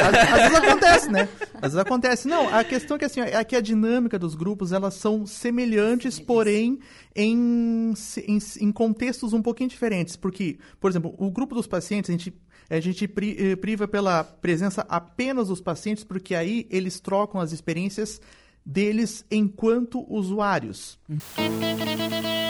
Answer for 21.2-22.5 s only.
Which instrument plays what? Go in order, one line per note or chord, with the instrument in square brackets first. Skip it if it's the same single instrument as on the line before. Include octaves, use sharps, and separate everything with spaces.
[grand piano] A2 E3 A3 [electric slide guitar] D#4
[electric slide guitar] E4
E4
D#4
E4
E4
E4